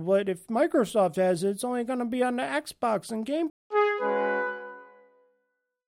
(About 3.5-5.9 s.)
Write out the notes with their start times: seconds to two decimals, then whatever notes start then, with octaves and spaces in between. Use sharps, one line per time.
3.72 G#4
4.00 G#3 C#4 F#4 B4